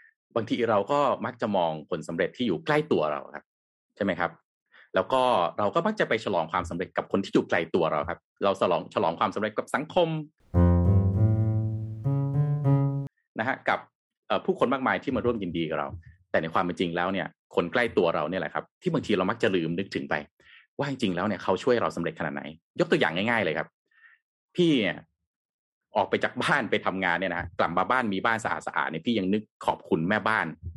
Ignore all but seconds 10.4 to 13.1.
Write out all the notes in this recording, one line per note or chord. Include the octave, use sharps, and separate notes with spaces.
F2
G2
A2
C#3
D3
C#3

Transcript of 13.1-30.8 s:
นะฮะกับผู้คนมากมายที่มาร่วมยินดีกับเราแต่ในความเป็นจริงแล้วเนี่ย คนใกล้ตัวเราเนี่ยแหละครับ ที่บางทีเรามักจะลืมนึกถึงไปว่าจริงๆแล้วเนี่ยเขาช่วยเราสำเร็จขนาดไหนยกตัวอย่างง่าย ๆ เลยครับพี่ออกไปจากบ้านไปทำงานเนี่ยนะกลับมาบ้านมีบ้านสะอาดสะอาดเนี่ยพี่ยังนึกขอบคุณแม่บ้าน